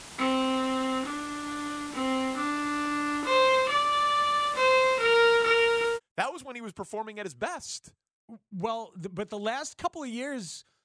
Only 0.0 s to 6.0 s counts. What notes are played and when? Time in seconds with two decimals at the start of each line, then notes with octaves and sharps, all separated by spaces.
0.18 C4
1.05 D4
1.93 C4
2.37 D4
3.25 C5
3.69 D5
4.56 C5
5.00 A#4
5.44 A#4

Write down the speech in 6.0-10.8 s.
That was when he was performing at his best. Well, th- but the last couple of years